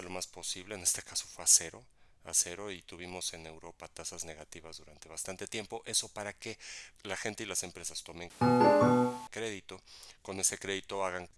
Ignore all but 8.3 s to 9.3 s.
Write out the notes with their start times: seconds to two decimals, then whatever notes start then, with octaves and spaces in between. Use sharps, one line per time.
8.41 B2 G#5
8.60 G#3 D4 A5
8.81 B2 C#6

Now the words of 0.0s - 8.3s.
lo más posible, en este caso fue a cero, a cero y tuvimos en Europa tasas negativas durante bastante tiempo. Eso para que la gente y las empresas tomen